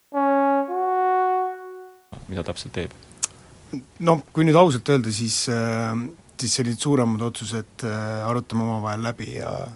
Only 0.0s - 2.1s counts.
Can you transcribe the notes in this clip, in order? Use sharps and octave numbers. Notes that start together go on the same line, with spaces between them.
C#4
F#4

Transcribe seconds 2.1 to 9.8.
mida täpselt teeb? noh, kui nüüd ausalt öelda, siis äh, siis sellised suuremad otsused äh, arutame omavahel läbi ja,